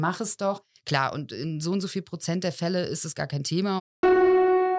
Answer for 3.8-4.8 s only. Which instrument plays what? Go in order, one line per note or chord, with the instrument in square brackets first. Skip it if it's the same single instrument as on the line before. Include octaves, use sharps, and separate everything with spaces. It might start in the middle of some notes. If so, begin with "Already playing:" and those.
[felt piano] F#4